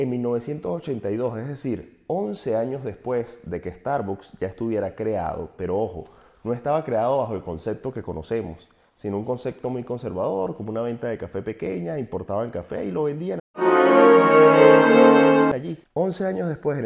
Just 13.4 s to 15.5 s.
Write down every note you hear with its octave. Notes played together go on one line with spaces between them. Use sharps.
F3 A3 C#4 D#4 F#4
A#4 C#5
D#3 A3 C#4
A4 C5
D#3 A#3 C#4 A4 C5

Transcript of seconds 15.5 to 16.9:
allí. 11 años después, en